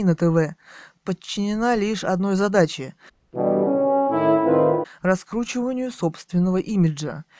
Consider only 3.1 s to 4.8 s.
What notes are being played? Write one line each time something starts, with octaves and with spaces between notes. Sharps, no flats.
B2 D3 E3 G3
C#4
A2 D#3 E4
A2 D#3 C4 F4 B4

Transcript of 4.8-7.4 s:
раскручиванию собственного имиджа.